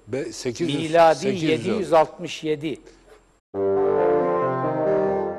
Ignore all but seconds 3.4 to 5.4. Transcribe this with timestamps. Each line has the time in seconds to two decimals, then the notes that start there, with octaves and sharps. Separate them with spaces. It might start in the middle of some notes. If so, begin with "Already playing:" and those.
3.54 G2
3.75 D3
3.97 F3
4.19 C4
4.42 C3
4.63 D#3
4.86 G3
5.06 F2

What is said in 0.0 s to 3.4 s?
Be, 800, Miladi 800 767.